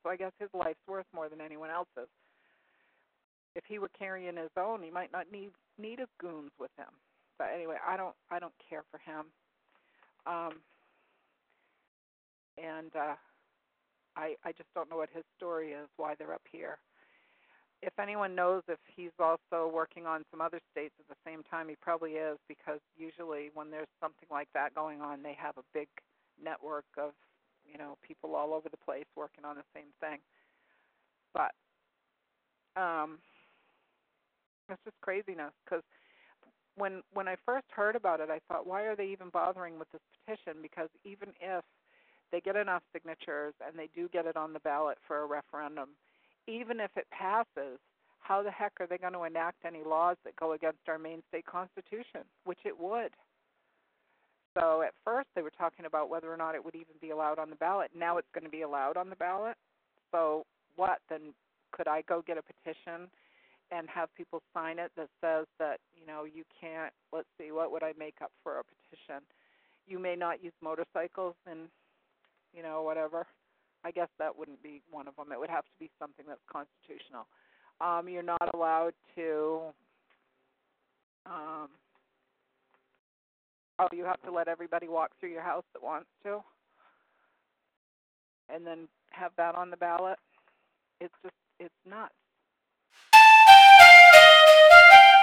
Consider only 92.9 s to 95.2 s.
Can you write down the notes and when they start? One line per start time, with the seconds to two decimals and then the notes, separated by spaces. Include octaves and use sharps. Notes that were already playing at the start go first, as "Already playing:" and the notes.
93.13 A5
93.47 G5
93.79 F5
94.13 D#5
94.47 D#5
94.69 F5
94.91 G5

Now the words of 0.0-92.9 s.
So I guess his life's worth more than anyone else's. If he were carrying his own, he might not need need his goons with him. But anyway, I don't I don't care for him. Um, and uh, I I just don't know what his story is, why they're up here. If anyone knows if he's also working on some other states at the same time, he probably is because usually when there's something like that going on, they have a big network of you know people all over the place working on the same thing. But um, it's just craziness because when when I first heard about it, I thought, why are they even bothering with this petition? Because even if they get enough signatures and they do get it on the ballot for a referendum, even if it passes, how the heck are they going to enact any laws that go against our Maine state constitution? Which it would. So at first they were talking about whether or not it would even be allowed on the ballot. Now it's going to be allowed on the ballot. So what then? Could I go get a petition and have people sign it that says that you know you can't? Let's see, what would I make up for a petition? You may not use motorcycles and you know whatever. I guess that wouldn't be one of them. It would have to be something that's constitutional. Um, you're not allowed to um, Oh, you have to let everybody walk through your house that wants to, and then have that on the ballot. It's just it's nuts.